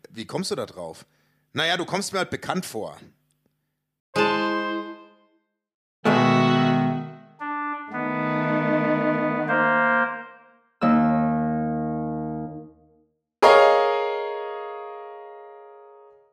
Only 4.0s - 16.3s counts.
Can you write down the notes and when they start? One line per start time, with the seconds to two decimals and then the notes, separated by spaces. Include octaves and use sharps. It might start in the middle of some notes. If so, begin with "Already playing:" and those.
4.16 G#3 E4 C5 A5
6.05 B2 D#3 G#3 A3 F#4 E5
7.40 D4
7.92 D#3 A3 B3
9.48 A#3 C5
10.81 D#2 E6
13.42 G#4 A#4 C#5 D#5 F5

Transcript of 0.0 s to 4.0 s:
Wie kommst du da drauf? Naja, du kommst mir halt bekannt vor.